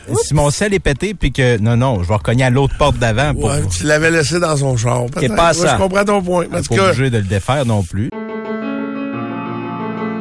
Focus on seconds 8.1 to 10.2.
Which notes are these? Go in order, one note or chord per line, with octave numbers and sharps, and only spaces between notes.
A3
A3
A3
C#4
A3
C#4
A#2
F3
A#2
F3
A3
A3